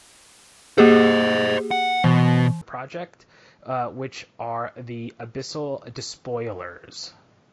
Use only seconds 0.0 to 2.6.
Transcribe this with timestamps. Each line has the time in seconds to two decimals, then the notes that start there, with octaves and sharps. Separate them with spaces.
0.78 A#3 G4 G#4 C5 D#5
1.71 F#5
2.04 B2 E3